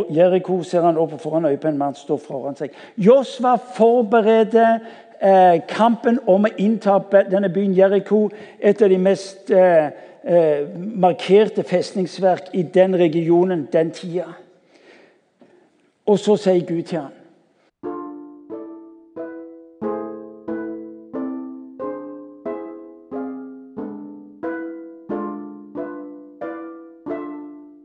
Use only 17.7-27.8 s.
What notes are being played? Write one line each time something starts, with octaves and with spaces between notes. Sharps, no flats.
D4 F4 A4
E4 A4 D5
E4 B4 E5
A3 E4 G#4 C5
A3 E4 B4
C4 E4 A4 D5
D4 G#4 C5
B3 E4 G#4 C5 E5
C4 G#4 D5 F5
G#3 B3 D4 A4
E4 B4 F5
G#3 D4 F4 A4 D5
D4 F4 B4 E5
E4 B4 D5 F5
D4 F4 A4 E5